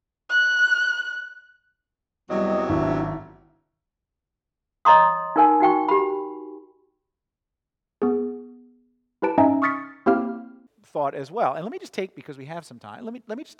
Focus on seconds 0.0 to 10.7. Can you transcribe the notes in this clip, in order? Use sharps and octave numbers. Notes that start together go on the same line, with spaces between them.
F#6
E2 C3 F#3 G3 D#5
G#1 D4 E4
C#5 D#5 A#5 C6 D#6
D#4 A#4 G#5
D#4 F#4 G5 C#6
G4 B5
B3 G#4
E4 G4 B4 A5 D7
C#4 D#4 D#5 E5 G#5 A#5
C#6 D#6 F6 A6 B6 C#7
A#3 C4 E4 G4 F5 F6